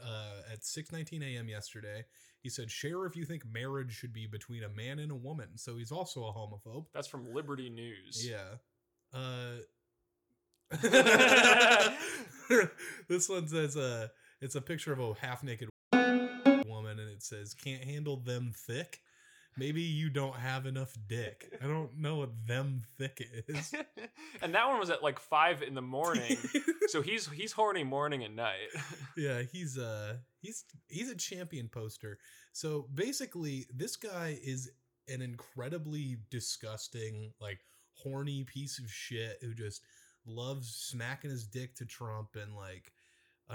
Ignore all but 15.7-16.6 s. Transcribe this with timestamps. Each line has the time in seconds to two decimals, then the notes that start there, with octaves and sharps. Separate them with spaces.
15.93 B3
16.46 C#4